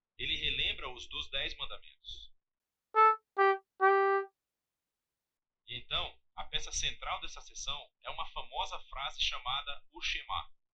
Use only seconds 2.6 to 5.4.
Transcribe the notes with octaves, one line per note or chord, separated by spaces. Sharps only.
A4
G4
G4